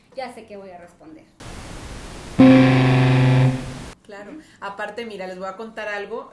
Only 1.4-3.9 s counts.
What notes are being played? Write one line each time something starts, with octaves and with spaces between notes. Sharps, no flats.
C3 C4 F#4